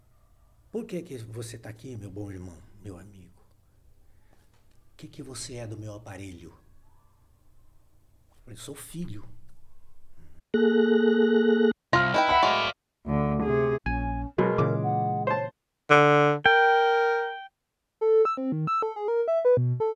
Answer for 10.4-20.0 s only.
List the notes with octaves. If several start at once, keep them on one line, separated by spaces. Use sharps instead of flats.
A#3 G#4 A4 F#6 A#6
C2 F4 F6 A#6
D#4 E4 B4 G5
E5 F#5 B5
F#3 G#3 A3 D5 F5
D2 D3
C3 G#4
A#1 C#4 G#5
B2 F#3 G#3 A#4
A#2 C#3 E3 D6
F#5
C5 C#5 A5
D3
A#4 G5
A4
E6
C4
D#3
E6
A4
G#4
A#4
E5
B4
B2
A4